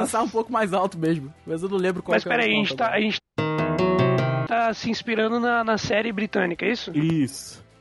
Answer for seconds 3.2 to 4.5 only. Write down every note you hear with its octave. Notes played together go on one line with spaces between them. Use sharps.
D#3
E2
F#3
C3
D#3